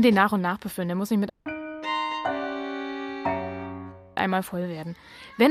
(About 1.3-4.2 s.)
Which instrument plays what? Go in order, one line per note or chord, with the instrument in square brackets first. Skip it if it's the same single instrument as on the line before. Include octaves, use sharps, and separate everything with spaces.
[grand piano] D#4 F#6 D7
[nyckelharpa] A#5 C6
[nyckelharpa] C#4 G4 [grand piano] D5 F#6 [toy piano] E5 F#5
[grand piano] F#2 C#7 [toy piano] E5 F#5 A#5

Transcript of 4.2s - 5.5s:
einmal voll werden. Wenn